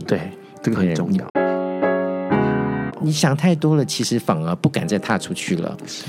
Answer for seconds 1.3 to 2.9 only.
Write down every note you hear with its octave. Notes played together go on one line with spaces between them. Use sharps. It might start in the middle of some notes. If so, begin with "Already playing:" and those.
F#3 C#4 G#4 C#5 E5
F#3 C#4 G#4 C#5 E5
E2 C#3 G#3 B3 F#4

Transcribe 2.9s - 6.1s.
你，你想太多了，其实反而不敢再踏出去了。